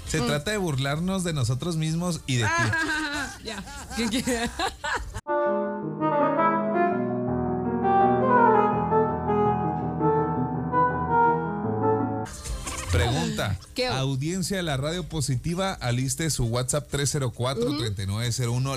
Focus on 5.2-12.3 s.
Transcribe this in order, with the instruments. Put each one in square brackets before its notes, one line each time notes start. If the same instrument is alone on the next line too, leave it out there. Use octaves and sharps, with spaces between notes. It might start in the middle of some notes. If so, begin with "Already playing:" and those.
[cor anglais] D4 [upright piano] F4
[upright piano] G#3
F4
D#3
[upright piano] D#3 [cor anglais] D#4
[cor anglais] D4
[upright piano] C#4 [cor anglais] D#4
[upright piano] G#3 [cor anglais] E4
[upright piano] G#3
[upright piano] F#3 [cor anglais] F4
[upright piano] B2
B2
E2
F#3
A#3
[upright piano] F#3 [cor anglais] G4
[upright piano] B2
[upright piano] G#3 [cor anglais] C5
[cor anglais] B4
[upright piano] B2 [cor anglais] A#4
[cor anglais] A4
[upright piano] G#3 [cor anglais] G#4
[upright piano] E2
[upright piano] B2 [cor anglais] A4
[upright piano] E2
[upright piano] G#3 [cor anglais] G#4
[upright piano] E2
D#3
E2
[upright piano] D#3 [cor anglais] A4
[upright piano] E2
C3
E2
[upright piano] D#3 [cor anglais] B4
[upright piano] E2
[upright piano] E3 [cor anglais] A#4
[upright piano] E3
G#3
A2
[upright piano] C#4 [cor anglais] A4
[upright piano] C#4